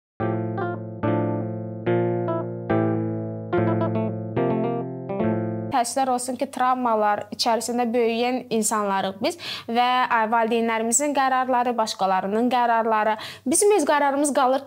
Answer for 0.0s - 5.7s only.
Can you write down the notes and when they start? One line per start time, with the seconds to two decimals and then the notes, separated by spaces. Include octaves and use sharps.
0.20 A2 F3 G4
0.58 G4
0.61 F4
1.03 A2 F3 D4
1.86 A#2 F3
2.28 E4
2.70 A2 E3 G4
3.53 A2 F3 F4
3.67 E4
3.81 E4
3.95 A3
4.37 C3 F3 A#3
4.50 A3
4.64 A#3
5.09 G3
5.20 A2 F3 A3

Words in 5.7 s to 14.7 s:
təəssüflər olsun ki, travmalar içərisində böyüyən insanlarıq biz və ə, valideynlərimizin qərarları, başqalarının qərarları, bizim öz qərarımız qalır